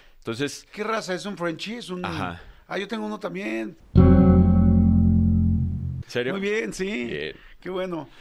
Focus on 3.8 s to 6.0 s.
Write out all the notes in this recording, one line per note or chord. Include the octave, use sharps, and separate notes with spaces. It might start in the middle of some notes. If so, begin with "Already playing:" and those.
F1 F#3 C4